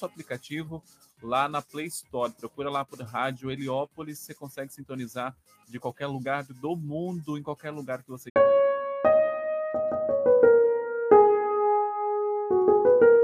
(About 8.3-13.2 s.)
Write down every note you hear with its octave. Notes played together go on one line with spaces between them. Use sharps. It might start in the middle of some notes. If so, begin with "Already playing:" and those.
C#5
D#5
D#5
D#5
C#5
B4
A#4
G#4
F#4
G#4
B4
A#4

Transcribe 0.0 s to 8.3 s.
aplicativo lá na Play Store. Procura lá por Rádio Heliópolis, você consegue sintonizar de qualquer lugar do mundo, em qualquer lugar que você